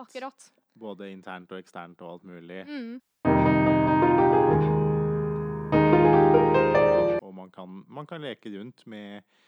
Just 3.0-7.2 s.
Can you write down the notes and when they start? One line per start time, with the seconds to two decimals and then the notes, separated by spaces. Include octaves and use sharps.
3.25 F2 C3 D#3 G3 A#3 D#4
3.46 D#4
3.66 D#4
3.87 D#4
4.02 F4
4.18 G4
4.33 G#4
4.48 D#2 D#3 G#3
5.72 D#2 D#3 G#3 D#4
5.93 F4
6.04 G#4
6.13 G4
6.34 A#4
6.54 C5
6.75 D5
6.97 F3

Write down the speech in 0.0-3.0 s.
Akkurat. Både internt og eksternt og alt mulig. Mm.